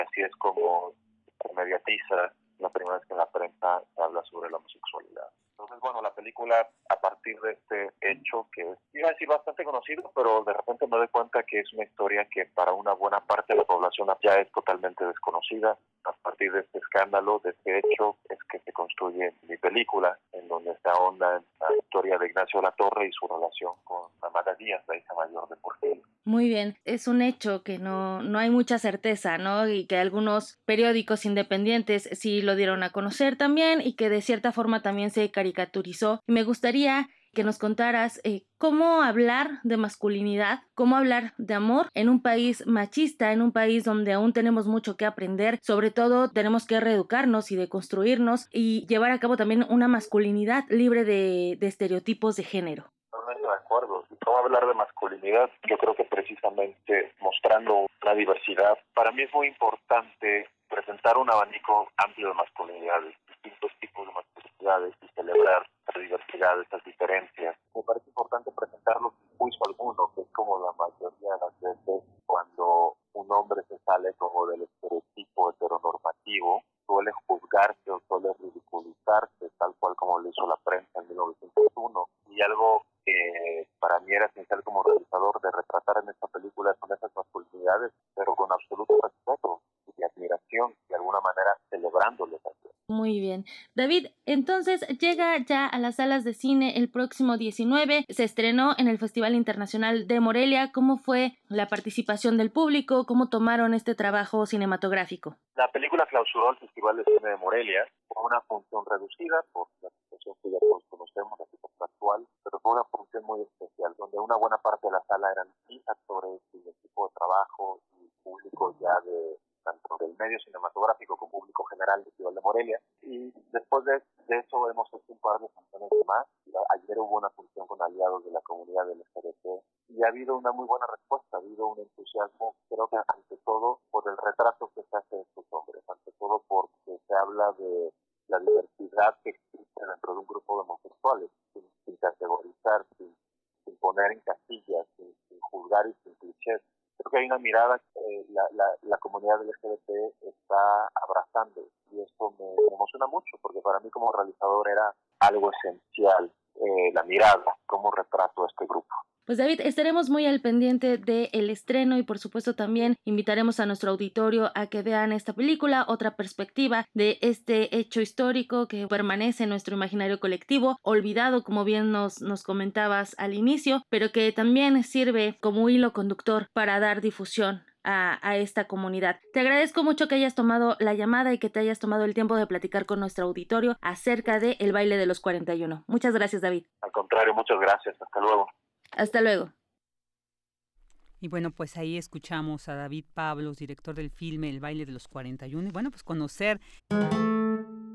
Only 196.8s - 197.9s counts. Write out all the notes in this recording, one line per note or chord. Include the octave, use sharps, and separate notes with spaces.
G#3
D#3
A3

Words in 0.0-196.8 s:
así es como se mediatiza la primera vez que la prensa habla sobre la homosexualidad. Entonces, bueno, la película, a partir de este hecho, que es, iba a decir, bastante conocido, pero de repente me doy cuenta que es una historia que para una buena parte de la población ya es totalmente desconocida. A partir de este escándalo, de este hecho, es que se construye mi película, en donde se ahonda en la historia de Ignacio La Torre y su relación con Amada Díaz, la hija mayor de Porfirio. Muy bien, es un hecho que no, no hay mucha certeza, ¿no? Y que algunos periódicos independientes sí lo dieron a conocer también y que de cierta forma también se Y me gustaría que nos contaras eh, cómo hablar de masculinidad, cómo hablar de amor en un país machista, en un país donde aún tenemos mucho que aprender, sobre todo tenemos que reeducarnos y deconstruirnos y llevar a cabo también una masculinidad libre de, estereotipos de género. De acuerdo. ¿Cómo hablar de masculinidad? Yo creo que precisamente mostrando una diversidad, para mí es muy importante presentar un abanico amplio de masculinidades, distintos tipos de masculinidades y celebrar la diversidad, estas diferencias. Me parece importante presentarlo sin juicio alguno, que es como la mayoría de las veces cuando un hombre se sale como del estereotipo heteronormativo, suele juzgarse o suele ridiculizarse, tal cual como lo hizo la prensa en 1901. Y algo que para mí era esencial como realizador de retratar en esta película son esas masculinidades, pero con absoluto respeto y admiración, de alguna manera celebrándole también. Muy bien. David, entonces llega ya a las salas de cine el próximo 19. Se estrenó en el Festival Internacional de Morelia. ¿Cómo fue la participación del público? ¿Cómo tomaron este trabajo cinematográfico? La película clausuró el Festival de Cine de Morelia. Fue una función reducida por la situación que ya todos conocemos, la situación actual, pero fue una función muy especial, donde una buena parte de la sala eran actores y equipo de trabajo medio cinematográfico como público general del Festival de Morelia. Y después de, eso hemos hecho un par de funciones más. Ayer hubo una función con aliados de la comunidad del LGBT y ha habido una muy buena respuesta, ha habido un entusiasmo, creo que ante todo por el retrato que se hace de estos hombres, ante todo porque se habla de la diversidad que existe dentro de un grupo de homosexuales, sin, categorizar, sin, poner en casillas, sin, sin juzgar y sin clichés creo que hay una mirada mirada, retrato a este grupo. Pues David, estaremos muy al pendiente del estreno y por supuesto también invitaremos a nuestro auditorio a que vean esta película, otra perspectiva de este hecho histórico que permanece en nuestro imaginario colectivo, olvidado como bien nos, nos comentabas al inicio, pero que también sirve como hilo conductor para dar difusión a, a, esta comunidad. Te agradezco mucho que hayas tomado la llamada y que te hayas tomado el tiempo de platicar con nuestro auditorio acerca de el baile de los 41. Muchas gracias, David. Contrario, muchas gracias. Hasta luego. Hasta luego. Y bueno, pues ahí escuchamos a David Pablos, director del filme El baile de los 41. Y bueno, pues conocer